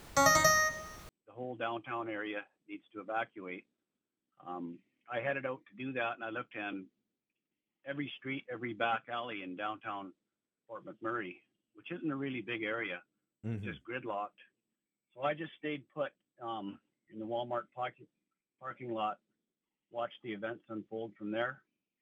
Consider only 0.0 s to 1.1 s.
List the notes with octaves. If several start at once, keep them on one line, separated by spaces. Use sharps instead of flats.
C#4
D#5
D#4
D#5